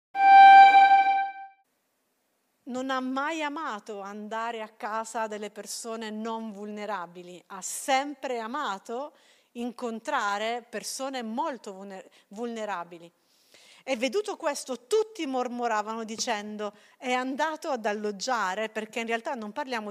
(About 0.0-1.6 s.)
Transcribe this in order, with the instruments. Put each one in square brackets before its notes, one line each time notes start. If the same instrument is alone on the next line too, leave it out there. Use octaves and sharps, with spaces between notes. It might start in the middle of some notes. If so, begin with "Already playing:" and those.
[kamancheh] G5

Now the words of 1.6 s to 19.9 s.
non ha mai amato andare a casa delle persone non vulnerabili, ha sempre amato incontrare persone molto vulnerabili. E veduto questo, tutti mormoravano dicendo è andato ad alloggiare, perché in realtà non parliamo